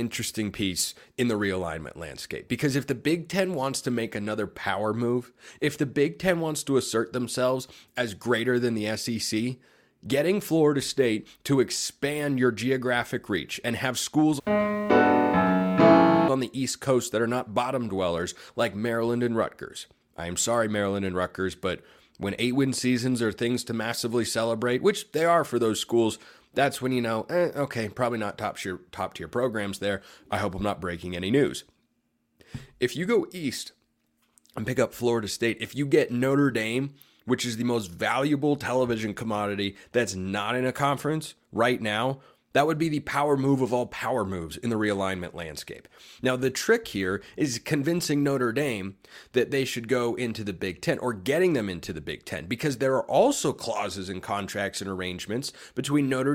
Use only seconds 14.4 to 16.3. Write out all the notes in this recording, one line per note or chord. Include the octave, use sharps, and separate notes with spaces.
G#3
B3 D4 F#4 A4
F#2
C#3 E3 A3